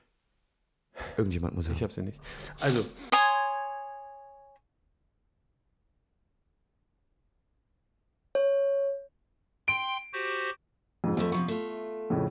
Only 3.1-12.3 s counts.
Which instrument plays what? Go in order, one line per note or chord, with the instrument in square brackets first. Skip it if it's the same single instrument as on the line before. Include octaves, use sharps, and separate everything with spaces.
[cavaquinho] C#5 G#5 C6 D#6
[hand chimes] C#5
[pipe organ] G5 C6 [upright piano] D7
[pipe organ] F#4 G4 C5
[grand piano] F2 G#2
[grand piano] F2 [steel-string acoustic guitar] E3 F3 A3
[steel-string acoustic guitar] C3 F3 B3 [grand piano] C#6
[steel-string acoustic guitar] A3 F4
[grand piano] F2 A2 C#3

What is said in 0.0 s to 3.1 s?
Irgendjemand muss Ich haben. habe sie nicht. Also,